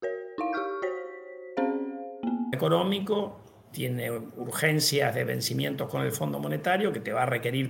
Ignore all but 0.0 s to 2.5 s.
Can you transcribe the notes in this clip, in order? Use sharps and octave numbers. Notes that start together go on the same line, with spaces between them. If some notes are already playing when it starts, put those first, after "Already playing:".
F#4 A#4 C#5
D#4 E4 F5
G4 F5 C#6 F6 G6
F#4 C5 C#5 B6
C4 C#4 G#4 C5 F5
A#3 B3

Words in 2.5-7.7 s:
económico, tiene urgencias de vencimientos con el Fondo Monetario que te va a requerir